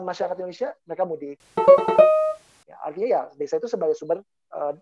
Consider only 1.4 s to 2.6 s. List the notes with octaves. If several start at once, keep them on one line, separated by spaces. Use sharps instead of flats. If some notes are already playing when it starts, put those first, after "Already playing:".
A4
C#5
A4
A4
D#5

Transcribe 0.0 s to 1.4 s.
masyarakat Indonesia mereka mudik.